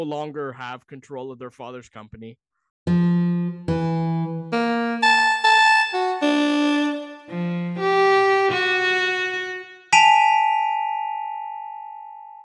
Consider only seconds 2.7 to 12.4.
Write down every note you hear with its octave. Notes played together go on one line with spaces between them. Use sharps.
F3
E3
A#3
A5
A5
F#4
D4
F3
G4
F#4
G#5 A5 B6 D7 D#7 F7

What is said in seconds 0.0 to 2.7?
longer have control of their father's company.